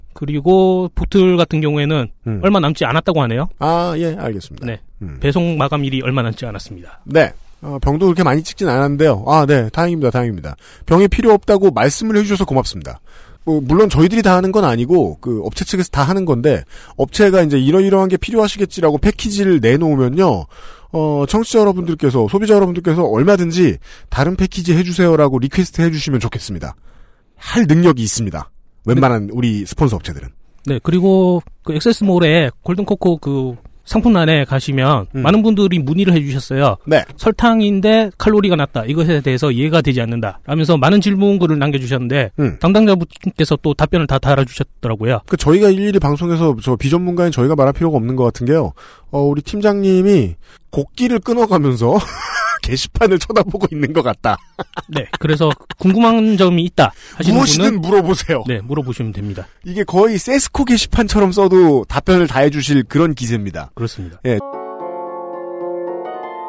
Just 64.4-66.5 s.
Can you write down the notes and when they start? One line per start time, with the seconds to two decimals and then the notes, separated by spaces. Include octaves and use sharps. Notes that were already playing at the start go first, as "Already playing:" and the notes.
Already playing: C#4
64.53 A3 F#4
64.80 F3
65.07 F4
65.33 F4
65.60 F3
65.87 A3 F#4 A#4
66.05 D#5 F#5
66.14 F4
66.23 A5 C6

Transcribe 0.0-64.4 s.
그리고 보틀 같은 경우에는 음. 얼마 남지 않았다고 하네요. 아, 예, 알겠습니다. 네. 음. 배송 마감일이 얼마 남지 않았습니다. 네. 어, 병도 그렇게 많이 찍진 않았는데요. 아, 네. 다행입니다. 다행입니다. 병이 필요 없다고 말씀을 해주셔서 고맙습니다. 뭐, 물론 저희들이 다 하는 건 아니고, 그, 업체 측에서 다 하는 건데, 업체가 이제 이러이러한 게 필요하시겠지라고 패키지를 내놓으면요, 어, 청취자 여러분들께서, 소비자 여러분들께서 얼마든지 다른 패키지 해주세요라고 request 해주시면 좋겠습니다. 할 능력이 있습니다. 웬만한 우리 스폰서 업체들은. 네, 그리고 그 액세스몰에 골든코코 그 상품란에 가시면 음. 많은 분들이 문의를 해주셨어요. 네. 설탕인데 칼로리가 낮다. 이것에 대해서 이해가 되지 않는다. 라면서 많은 질문글을 남겨주셨는데 음. 담당자분께서 또 답변을 다 달아주셨더라고요. 그 저희가 일일이 방송에서 저 비전문가인 저희가 말할 필요가 없는 것 같은 게요. 어, 우리 팀장님이 곡기를 끊어가면서 게시판을 쳐다보고 있는 것 같다. 네, 그래서 궁금한 점이 있다 하시는 무엇이든 분은 물어보세요. 네 물어보시면 됩니다. 이게 거의 세스코 게시판처럼 써도 답변을 다 해주실 그런 기세입니다. 그렇습니다. 예,